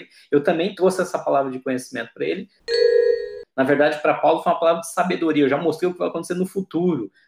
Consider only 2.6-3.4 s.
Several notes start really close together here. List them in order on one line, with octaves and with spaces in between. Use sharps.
A#4 G#4 B4